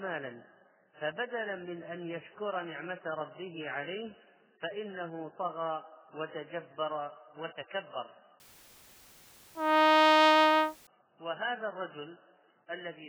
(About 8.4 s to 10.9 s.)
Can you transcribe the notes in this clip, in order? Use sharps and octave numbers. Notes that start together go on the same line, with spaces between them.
D#4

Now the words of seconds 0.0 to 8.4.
مالا فبدلا من أن يشكر نعمة ربه عليه فإنه طغى وتجبر وتكبر.